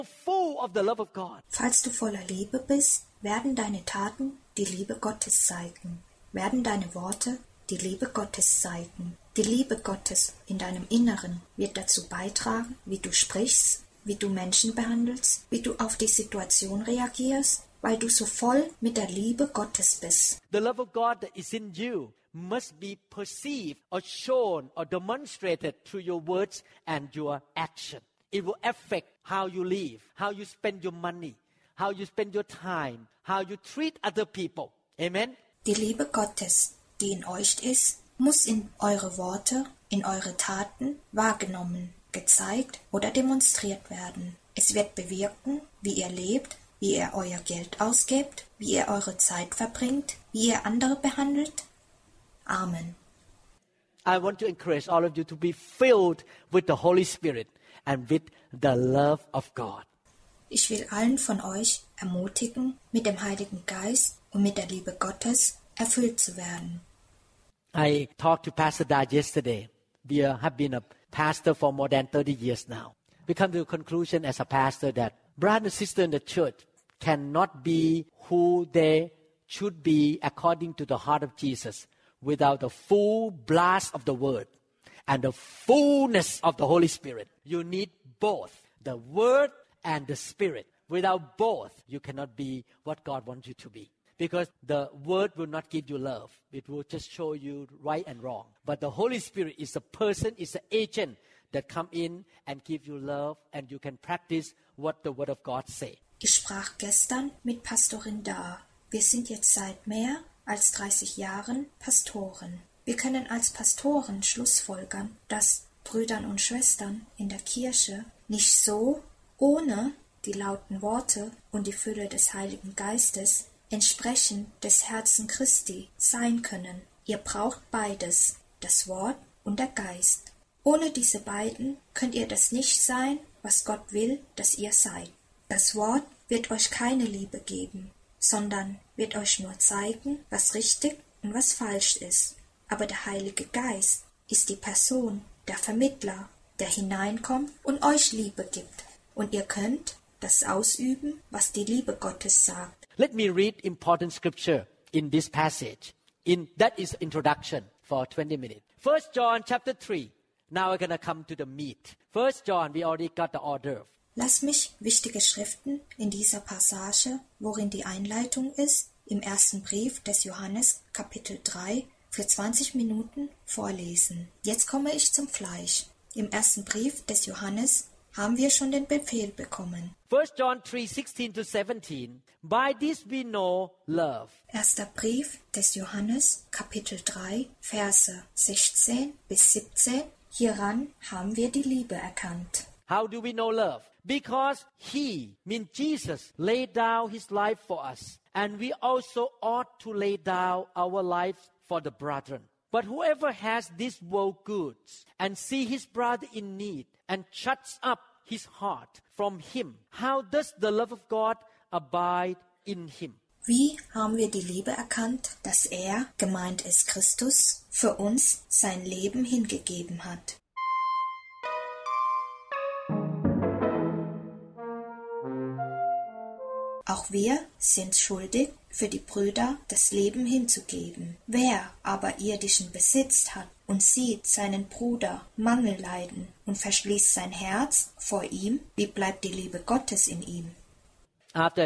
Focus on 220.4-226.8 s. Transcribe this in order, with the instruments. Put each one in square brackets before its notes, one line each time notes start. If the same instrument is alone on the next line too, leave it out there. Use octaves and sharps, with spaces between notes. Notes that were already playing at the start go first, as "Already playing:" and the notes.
[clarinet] C6
[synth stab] B4 D#5
[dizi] C6 [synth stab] D6
[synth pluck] C#5 D#6
D#3 F#3 G#3
D2 G2 F#3 A3 A#3 C#4
A3 E4 F4 B4
A3 B3 E4 A4 B4 D#5
E3 G#3
[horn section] A#3
A#4
C3
F5
A3
C5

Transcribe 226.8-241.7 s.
Auch wir sind schuldig, für die Brüder das Leben hinzugeben. Wer aber irdischen Besitz hat und sieht seinen Bruder Mangel leiden und verschließt sein Herz vor ihm, wie bleibt die Liebe Gottes in ihm? After